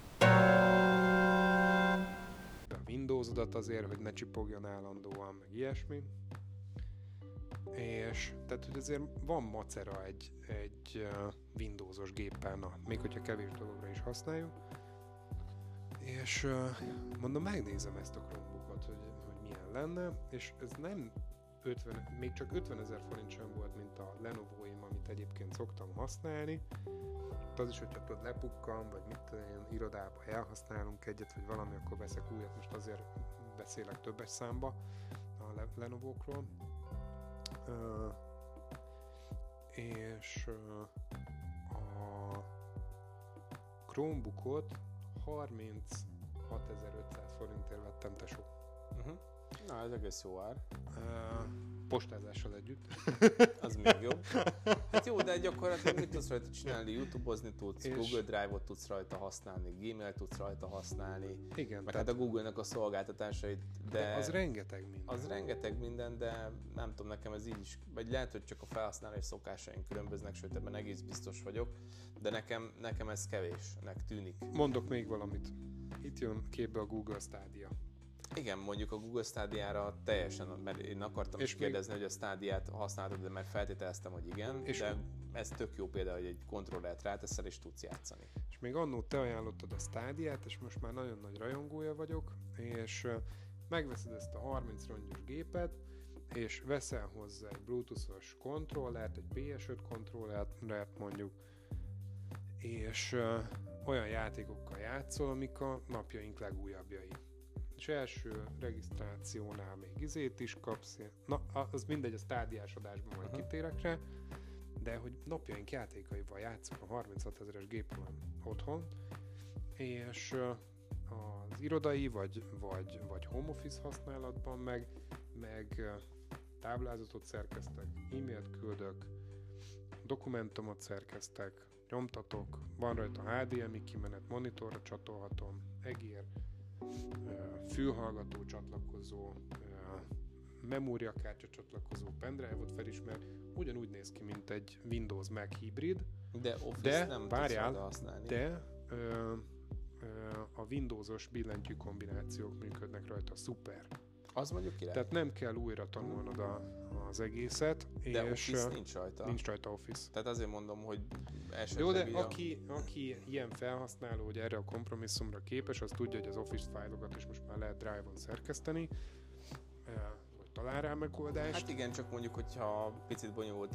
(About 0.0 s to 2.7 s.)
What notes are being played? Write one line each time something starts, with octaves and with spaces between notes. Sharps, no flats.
A#2 F#3 G3 C5 C#5 F5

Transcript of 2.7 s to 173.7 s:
be a Windows-odat azért, hogy ne csipogjon állandóan, meg ilyesmi. És tehát, hogy azért van macera egy, egy Windows-os gépen, na, még hogyha kevés dologra is használjuk és mondom, megnézem ezt a Chromebookot, hogy, hogy milyen lenne, és ez nem 50, még csak 50 ezer forint sem volt, mint a Lenovo-im, amit egyébként szoktam használni. Az is, hogyha tudod lepukkan, vagy mit tudom én, irodába elhasználunk egyet, vagy valami, akkor veszek újat, most azért beszélek többes számba a Lenovo-król. Uh, és uh, a Chromebookot 36.500 forintért vettem tesó. Uh-huh. Na, ez egész jó ár. Uh, postázással együtt. Az még jobb. Hát jó, de gyakorlatilag mit tudsz rajta csinálni? Youtube-ozni tudsz, és... Google Drive-ot tudsz rajta használni, Gmail tudsz rajta használni. Igen. Meg tehát... hát a Google-nek a szolgáltatásait, de... de... az rengeteg minden. Az rengeteg minden, de nem tudom, nekem ez így is, vagy lehet, hogy csak a felhasználás szokásaink különböznek, sőt ebben egész biztos vagyok, de nekem, nekem ez kevésnek tűnik. Mondok még valamit. Itt jön képbe a Google Stadia. Igen, mondjuk a Google Stadia-ra teljesen, mert én akartam és is kérdezni, még... hogy a Stadia-t használtad, de mert feltételeztem, hogy igen, és de ez tök jó példa, hogy egy kontrollert ráteszel és tudsz játszani. És még annó te ajánlottad a Stadia-t, és most már nagyon nagy rajongója vagyok, és megveszed ezt a 30 rongyos gépet, és veszel hozzá egy bluetoothos kontrollert, egy PS5 kontrollert mondjuk, és olyan játékokkal játszol, amik a napjaink legújabbjai és első regisztrációnál még izét is kapsz. Na, az mindegy, a stádiás adásban majd uh-huh. kitérek rá, de hogy napjaink játékaival játszok a 36 ezeres gépemen otthon, és az irodai vagy, vagy, vagy home office használatban meg, meg táblázatot szerkeztek, e-mailt küldök, dokumentumot szerkeztek, nyomtatok, van rajta HDMI kimenet, monitorra csatolhatom, egér, fülhallgató csatlakozó, memóriakártya csatlakozó pendrive-ot felismer, ugyanúgy néz ki, mint egy Windows Mac hibrid. De Office de, nem várjál, használni. De ö, ö, a Windowsos billentyű kombinációk működnek rajta, szuper. Az mondjuk király. Tehát nem kell újra tanulnod a, az egészet. De és Office nincs rajta. Nincs rajta Office. Tehát azért mondom, hogy esetleg... Jó, de a... aki, aki ilyen felhasználó, hogy erre a kompromisszumra képes, az tudja, hogy az Office fájlokat is most már lehet Drive-on szerkeszteni talál rá megoldást. Hát igen, csak mondjuk, hogyha picit bonyolult